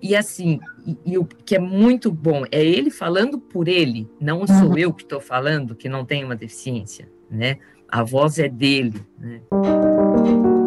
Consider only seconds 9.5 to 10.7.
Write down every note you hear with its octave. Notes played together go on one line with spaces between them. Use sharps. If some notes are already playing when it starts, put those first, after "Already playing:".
G3
D#4
D#4
G3
A#3
A#3
F#4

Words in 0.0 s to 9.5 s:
E assim, e, e, o que é muito bom é ele falando por ele, não sou uhum. eu que estou falando que não tem uma deficiência, né? A voz é dele, né?